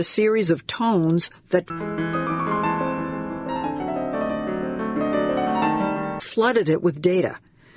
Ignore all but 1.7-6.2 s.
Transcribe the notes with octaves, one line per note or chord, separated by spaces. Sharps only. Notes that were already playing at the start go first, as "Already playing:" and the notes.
Already playing: E3 E6
G#3
E3
C4 D#6
D6
E3
C#6
G#3 C6
E3 A5
C4
E3
G#3
E3
C4 A#5
A5
D3 G#5
F#3 F#5
E5
C4 D#5
A3 D5
D#5
D3 D5
F#3
C4
A3
D3 D#5
F#3 D5
C4
F#5
A3
A#5
D#3 A5
G3
D#3